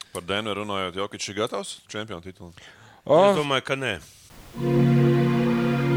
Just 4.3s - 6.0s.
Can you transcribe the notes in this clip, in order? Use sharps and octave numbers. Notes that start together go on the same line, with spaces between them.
C#3 F3 A#3 F4 B4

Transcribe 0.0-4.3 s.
Par Denveru runājot, Jokic ir gatavs čempionu titulam. Es domāju, ka nē.